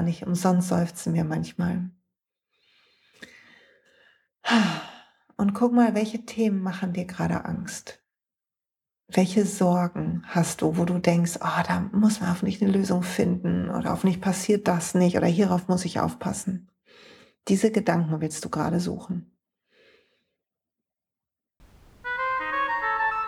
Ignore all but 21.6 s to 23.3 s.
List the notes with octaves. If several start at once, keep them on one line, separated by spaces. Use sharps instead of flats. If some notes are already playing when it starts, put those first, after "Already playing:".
B4
C5
D#4
C#5
A#5
A4
A5
E6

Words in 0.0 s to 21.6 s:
Nicht umsonst seufzen wir manchmal. Und guck mal, welche Themen machen dir gerade Angst? Welche Sorgen hast du, wo du denkst, oh, da muss man hoffentlich eine Lösung finden oder hoffentlich passiert das nicht oder hierauf muss ich aufpassen? Diese Gedanken willst du gerade suchen.